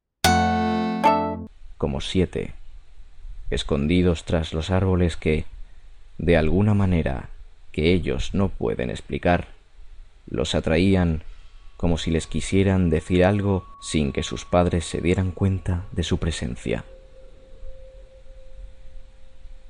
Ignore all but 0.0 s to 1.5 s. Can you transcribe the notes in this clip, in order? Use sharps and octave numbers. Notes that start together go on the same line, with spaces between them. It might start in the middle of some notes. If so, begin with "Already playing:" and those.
F2 A3 F#5
D4 A4 E5